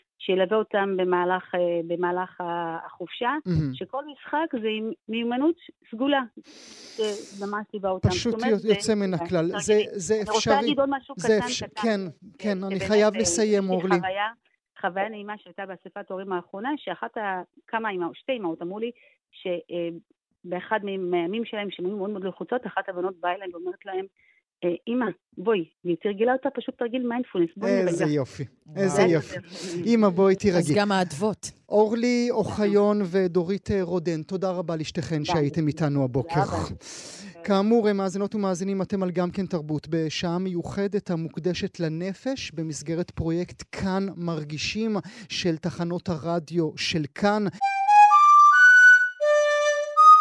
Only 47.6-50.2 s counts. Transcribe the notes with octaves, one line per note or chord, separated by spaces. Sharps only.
G5
G#5
D6
F#6
D5
D#6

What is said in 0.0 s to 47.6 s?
שילווה אותם במהלך, אה, במהלך החופשה, mm-hmm. שכל משחק זה עם מיומנות סגולה, שממש ליווה אותם. פשוט אומרת, יוצא מן הכלל, זה, זה אפשרי. אני רוצה להגיד עוד משהו קטן אפשר, קטן. כן, כן, אני חייב לסיים, אורלי. חוויה, חוויה נעימה שהייתה באספת ההורים האחרונה, שאחת ה... כמה אימהות, שתי אימהות אמרו לי, שבאחד מהימים שלהם, שהן היו מאוד מאוד לחוצות, אחת הבנות באה אליהם ואומרת להם, אימא, בואי, והיא תרגלה אותה פשוט תרגיל מיינדפולנס, בואי נרגע. איזה יופי, איזה יופי. אימא, בואי תירגעי. אז גם האדוות. אורלי אוחיון ודורית אה, רודן, תודה רבה לשתיכן שהייתם איתנו הבוקר. כאמור, מאזינות ומאזינים, אתם על גם כן תרבות, בשעה מיוחדת המוקדשת לנפש, במסגרת פרויקט כאן מרגישים של תחנות הרדיו של כאן.